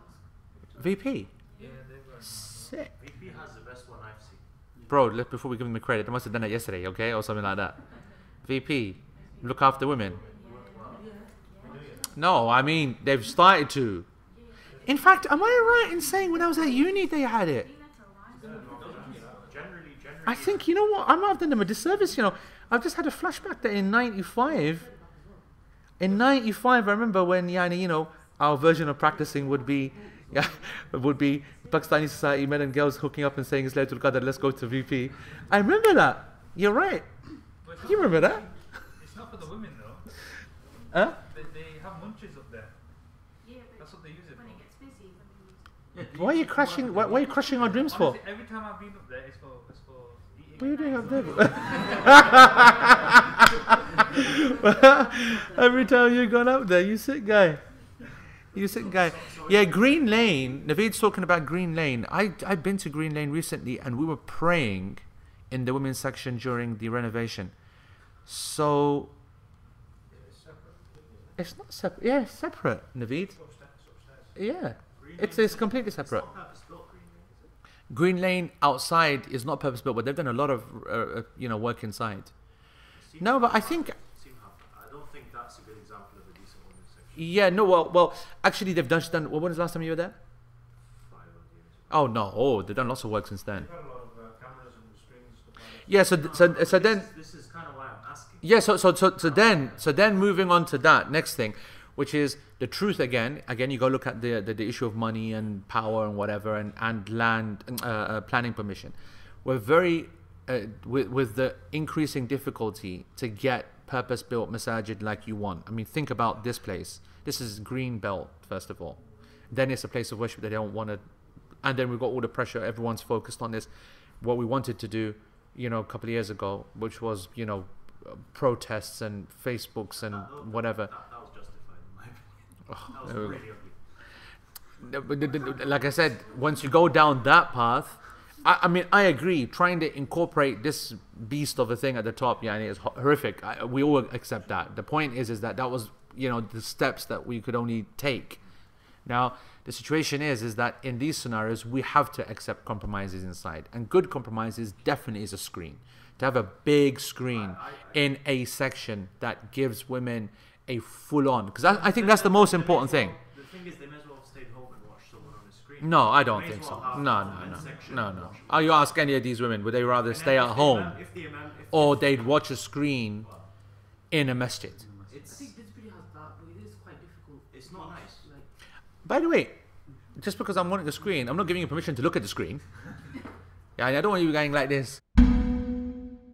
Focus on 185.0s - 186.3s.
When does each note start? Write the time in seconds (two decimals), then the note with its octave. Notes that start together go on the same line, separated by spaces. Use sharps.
185.17 B3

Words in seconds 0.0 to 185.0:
VP. Yeah, they were. Sick. VP has the best one I've seen. Bro, let, before we give them the credit, they must have done it yesterday, okay, or something like that. VP, look after women. No, I mean they've started to. In fact, am I right in saying when I was at uni they had it? I think you know what I might have done them a disservice. You know, I've just had a flashback that in '95, in '95, I remember when you know, our version of practicing would be, yeah, It would be Pakistani society men and girls hooking up and saying it's Laylatul Qadr. Let's go to VP. I remember that. You're right. But You remember that? it's not for the women though. Huh? They, they have munches up there. Yeah, That's what they use it when for. it gets busy, when Why are you crashing? Why, why are you crushing our dreams for? Every time I've been up there, it's for it's for eating. What are you doing up there? Every time you've gone up there, you sick guy. You sick guy. Yeah, Green Lane. Naveed's talking about Green Lane. I I've been to Green Lane recently, and we were praying in the women's section during the renovation. So It's isn't separate. Yeah, it's separate, Naveed. Yeah, it's it's completely separate. Green Lane outside is not purpose built, but they've done a lot of uh, uh, you know work inside. No, but I think seem to have- I don't think that's a good example of a decent women's section. Yeah, no, well, well, actually they've done. done when was the last time you were there? Five years ago. Oh no, oh they've done lots of work since then. They've had a lot of uh, cameras and screens stuff like that. Yeah, so th- so so then This is kind of why I'm asking. Yeah, so so so so then so then moving on to that next thing, which is the truth again. Again, you go look at the the, the issue of money and power and whatever and and land uh, uh, planning permission. We're very uh, with with the increasing difficulty to get purpose built masajid like you want. I mean, think about this place. This is green belt first of all. Then it's a place of worship that they don't want to, and then we've got all the pressure. Everyone's focused on this. What we wanted to do, you know, a couple of years ago, which was you know protests and Facebooks and That- whatever. That, that was justified in my opinion. Oh, that was there we go. really ugly. No, but the- the- Like I said, once you go down that path, I, I mean, I agree. Trying to incorporate this beast of a thing at the top, yeah, is ho- horrific. I, we all accept that. The point is, is that that was you know the steps that we could only take. Now the situation is, is that in these scenarios we have to accept compromises inside, and good compromises definitely is a screen. To have a big screen in a section that gives women a full on, because I, I think that's the most important thing. The thing is, they may as well have stayed home and watched someone on the screen. No, I don't think as so. No, no, no, no, no. watch. Oh, you ask any of these women, would they rather stay at home imam- the imam, if or they'd watch a screen in a masjid? I It's think this has that, but it is quite difficult. It's not nice. Like, By the way, just because I'm wanting the screen, I'm not giving you permission to look at the screen. Yeah, I don't want you going like this.